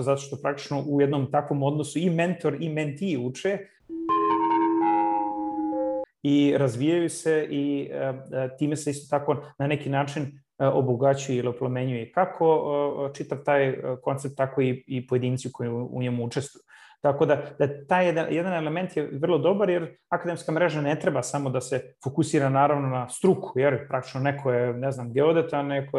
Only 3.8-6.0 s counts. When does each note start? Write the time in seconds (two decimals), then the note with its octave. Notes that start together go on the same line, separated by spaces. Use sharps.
3.89 E4
4.09 G#4 C6
4.29 E4 A#5
4.50 E4 A#5
4.71 E4
4.81 G#5
4.90 C5
5.11 D#4
5.31 D#4
5.51 D#4
5.72 C5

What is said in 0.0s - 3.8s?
Zato što praktično u jednom takvom odnosu i mentor i mentee uče,